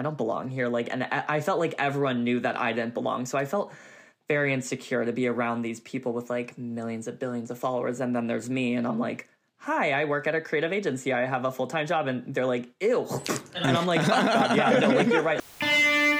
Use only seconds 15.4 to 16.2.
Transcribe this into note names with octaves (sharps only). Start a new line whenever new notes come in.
D4